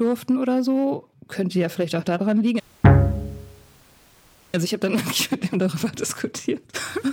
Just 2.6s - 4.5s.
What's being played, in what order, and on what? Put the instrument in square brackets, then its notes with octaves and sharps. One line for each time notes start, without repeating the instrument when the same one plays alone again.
[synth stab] C#2 G2 C#3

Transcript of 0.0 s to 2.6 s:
durften oder so könnte ja vielleicht auch daran liegen.